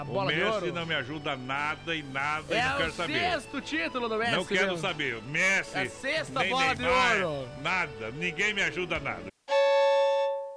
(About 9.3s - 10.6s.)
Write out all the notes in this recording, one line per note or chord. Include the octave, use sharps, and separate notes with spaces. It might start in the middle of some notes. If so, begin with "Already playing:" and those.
C#5 A5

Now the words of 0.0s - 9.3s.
O bola de Messi ouro? não me ajuda nada e nada É não quero o saber. sexto título do Messi. Não quero viu? saber. Messi. É a sexta bola de Neymar, ouro. Nada. Ninguém me ajuda nada,